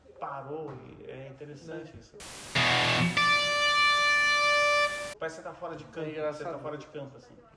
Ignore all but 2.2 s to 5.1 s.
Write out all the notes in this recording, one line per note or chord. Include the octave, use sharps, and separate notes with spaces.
E2 B2
D5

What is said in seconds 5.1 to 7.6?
Parece que você tá fora de campo. É você tá fora de campo, assim.